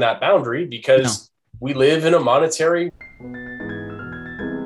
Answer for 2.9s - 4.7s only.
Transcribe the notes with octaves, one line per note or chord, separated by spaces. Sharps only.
C7
B2 B3
A6
A6
G#2 E3 B3 A6
G#6
E6
E2 B2 B3 F6
G#6
A6
C2 C3 E3 G#3 B3 G#6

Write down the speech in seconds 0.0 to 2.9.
that boundary because no. we live in a monetary